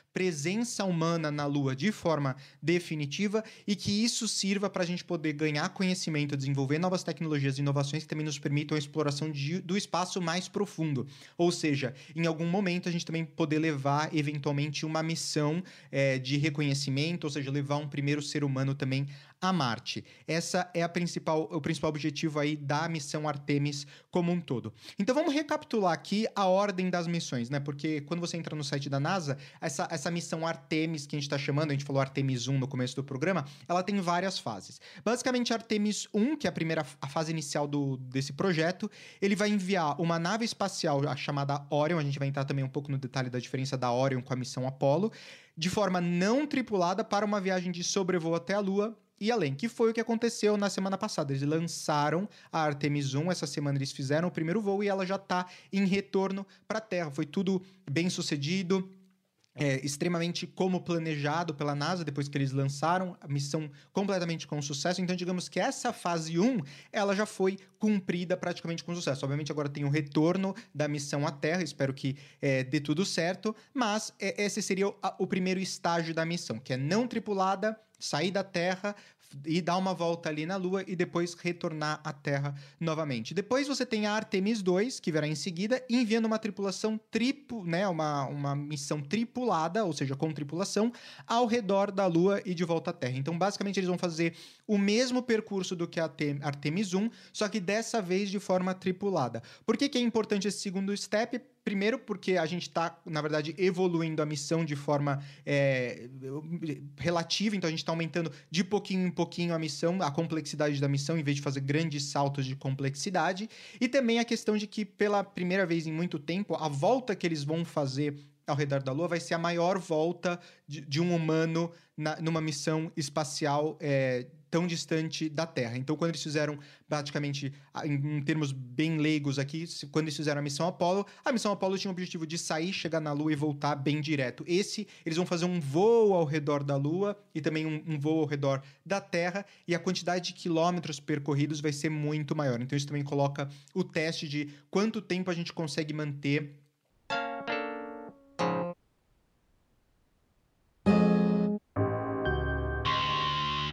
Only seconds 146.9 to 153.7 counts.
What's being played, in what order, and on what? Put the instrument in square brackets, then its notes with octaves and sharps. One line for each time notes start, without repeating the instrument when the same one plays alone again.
[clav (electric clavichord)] A#3 F5 A5 [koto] C#4
[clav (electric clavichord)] A#3 D4 A4
[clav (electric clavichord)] A#1 G#2 C#3 [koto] F3
[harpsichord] F2 F#3 D#5 [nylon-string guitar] G#3
[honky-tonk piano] A1 G#2 G4
[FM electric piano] C#2 F#4 G6
[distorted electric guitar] D2 [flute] C6 [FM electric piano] C#6